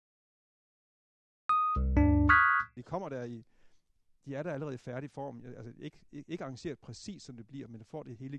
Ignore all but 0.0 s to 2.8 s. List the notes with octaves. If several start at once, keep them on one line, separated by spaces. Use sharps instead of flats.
D#6
C2
D2 G2 D4
C#6 D#6 F6 F#6 G#6 B6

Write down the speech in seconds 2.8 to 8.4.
de kommer der i, de er der allerede i færdig form. Altså ikke, ikke, ikke arrangeret præcis, som det bliver, men det får det hele